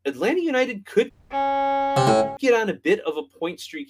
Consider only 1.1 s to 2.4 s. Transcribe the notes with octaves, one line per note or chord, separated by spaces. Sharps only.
C#4
C3
A2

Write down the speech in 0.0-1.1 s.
Atlanta United could